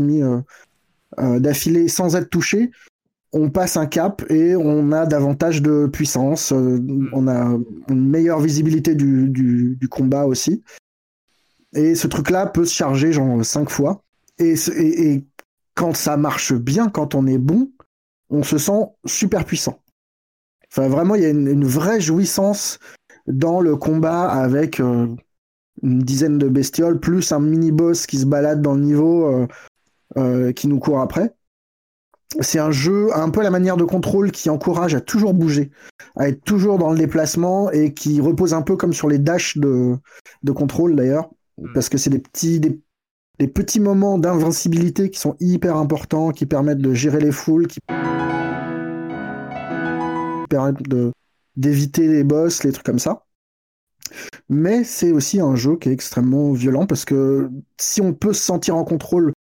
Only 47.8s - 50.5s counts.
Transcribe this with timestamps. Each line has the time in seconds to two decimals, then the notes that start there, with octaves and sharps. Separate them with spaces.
47.89 C#3 E3 B3 F#5
48.04 B5
48.19 G#5
48.29 F#5
48.40 E5
48.50 E3 B3
49.09 C#3 G#3 B3 F#5
49.26 F#5
49.51 F#5
49.55 E5
49.70 E3 B3 F#5
49.85 G#5
50.01 B5
50.16 B5